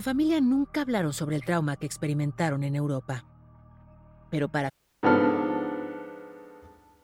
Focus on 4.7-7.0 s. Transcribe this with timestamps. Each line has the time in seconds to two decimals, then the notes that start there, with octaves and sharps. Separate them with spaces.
5.03 G#2 F3 B3 D4 A4 F6